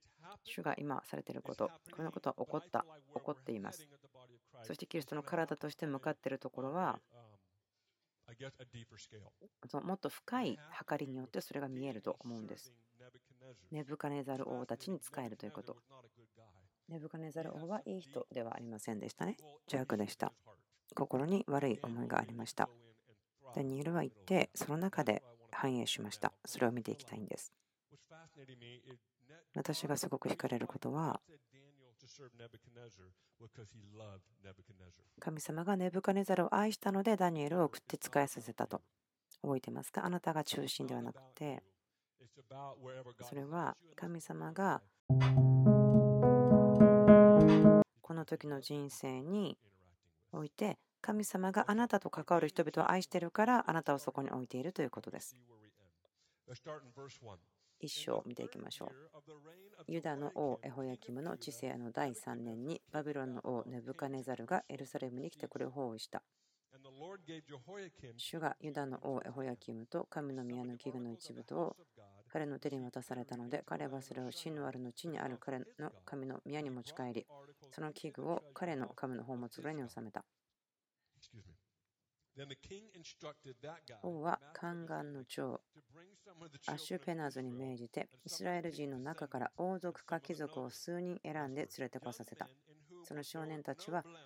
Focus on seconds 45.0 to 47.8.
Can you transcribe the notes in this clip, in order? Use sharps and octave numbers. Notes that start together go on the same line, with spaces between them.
C3
C3
G#3
G#3
B3
G#3
G#3
G#3
D#3
G#3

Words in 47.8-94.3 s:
この時の人生において神様があなたと関わる人々を愛しているからあなたをそこに置いているということです。一章見ていきましょう。ユダの王エホヤキムの治世の第3年にバビロンの王ネブカネザルがエルサレムに来てこれを包囲した。主がユダの王エホヤキムと神の宮の器具の一部とを彼の手に渡されたので彼はそれをシヌアルの地にある彼の神の宮に持ち帰りその器具を彼の神の宝物裏に収めた。王は宦官の長アシュペナズに命じてイスラエル人の中から王族か貴族を数人選んで連れてこさせた。その少年たちは